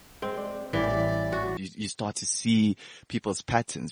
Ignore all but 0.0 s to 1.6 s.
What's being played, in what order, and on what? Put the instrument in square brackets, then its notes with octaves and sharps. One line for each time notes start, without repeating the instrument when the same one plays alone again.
[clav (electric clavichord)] G#3 [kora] C4
[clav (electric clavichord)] D5
[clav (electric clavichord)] A1 G3 G5 [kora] E3 [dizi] D5
[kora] F#4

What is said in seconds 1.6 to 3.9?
You, you start to see people's patterns,